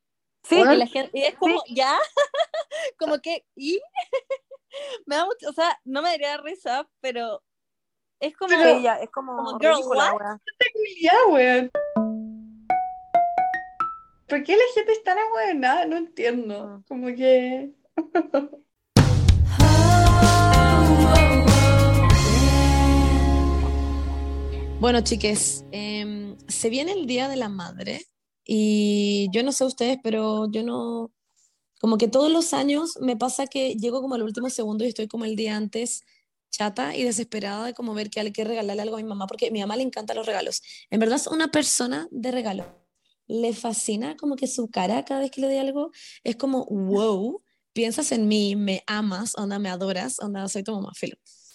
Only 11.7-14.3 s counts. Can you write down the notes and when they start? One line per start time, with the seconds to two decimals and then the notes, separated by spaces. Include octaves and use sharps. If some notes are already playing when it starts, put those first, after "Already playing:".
11.75 D5
11.96 A3
12.70 F#5
13.15 F5
13.38 F#5
13.54 A#6
13.80 E6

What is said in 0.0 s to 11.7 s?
Sí, Y, la gente, y es como, ¿ya? como que, ¿y? me da mucho, o sea, no me daría risa, pero es como, Pero- sí, ya, es como, como, girl, ridícula, what?